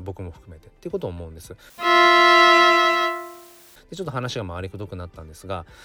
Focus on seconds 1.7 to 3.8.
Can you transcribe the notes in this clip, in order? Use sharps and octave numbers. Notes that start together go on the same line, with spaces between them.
F4 E5